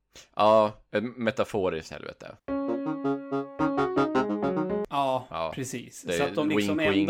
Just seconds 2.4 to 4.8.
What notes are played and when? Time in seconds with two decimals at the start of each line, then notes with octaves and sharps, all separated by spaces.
2.48 C#4
2.68 A#2
2.86 D#3
3.04 C#3
3.32 C#3
3.59 D#3 C#4
3.77 C#3 F#4
3.96 C#3 D#4
4.15 C3 G#3
4.29 G#2
4.43 C#3 F#3
4.56 D#3
4.69 G#3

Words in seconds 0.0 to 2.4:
Ja, ett metaforiskt helvete.